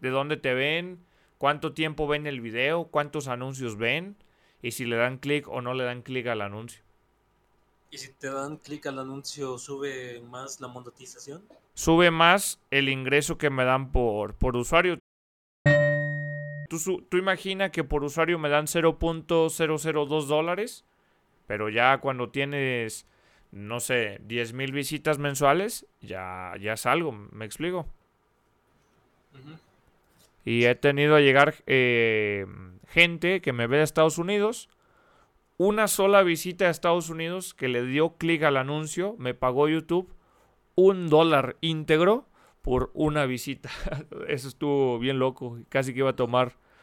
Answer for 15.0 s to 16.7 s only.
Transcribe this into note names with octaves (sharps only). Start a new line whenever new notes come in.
D3 A#6